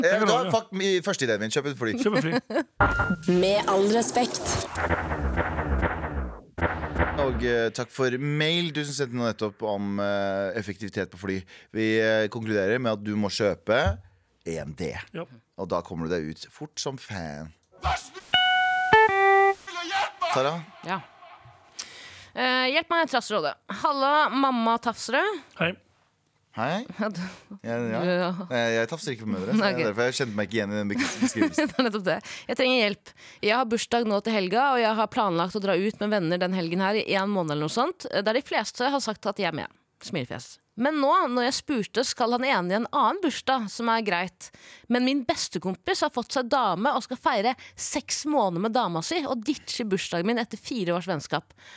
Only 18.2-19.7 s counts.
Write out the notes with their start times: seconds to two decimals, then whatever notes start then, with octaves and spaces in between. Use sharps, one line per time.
18.34 F#5
18.93 A4
19.09 G4